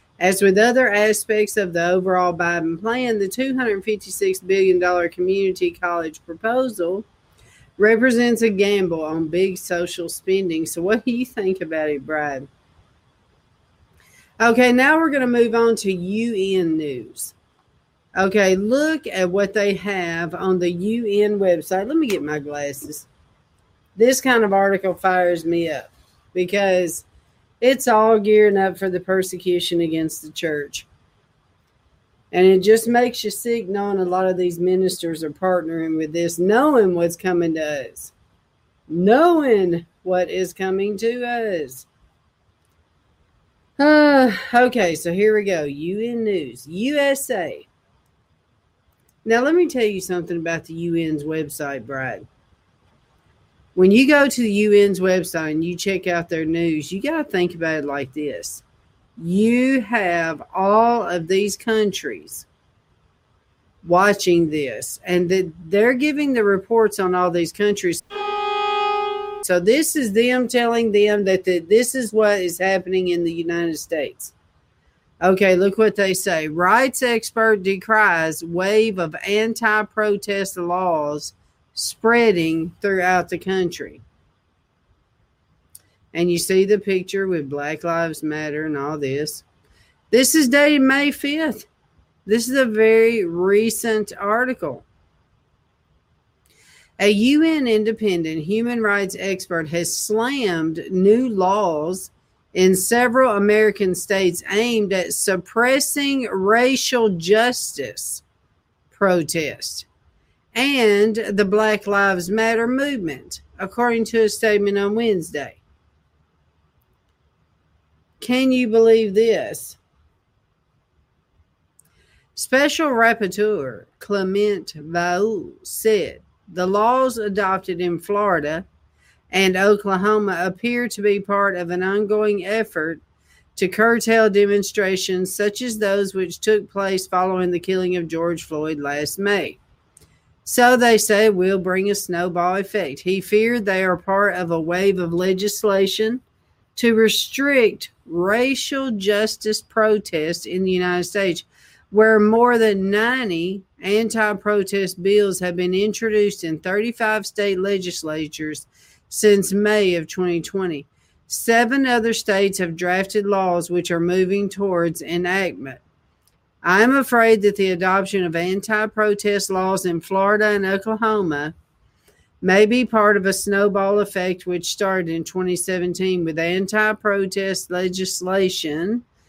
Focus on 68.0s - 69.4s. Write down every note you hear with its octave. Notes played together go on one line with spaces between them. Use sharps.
G4 G#4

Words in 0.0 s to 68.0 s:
As with other aspects of the overall Biden plan, the $256 billion community college proposal represents a gamble on big social spending. So, what do you think about it, Brad? Okay, now we're going to move on to UN news. Okay, look at what they have on the UN website. Let me get my glasses. This kind of article fires me up because it's all gearing up for the persecution against the church. And it just makes you sick knowing a lot of these ministers are partnering with this, knowing what's coming to us, knowing what is coming to us. Uh, okay, so here we go. UN News, USA. Now, let me tell you something about the UN's website, Brad. When you go to the UN's website and you check out their news, you got to think about it like this. You have all of these countries watching this and that they're giving the reports on all these countries.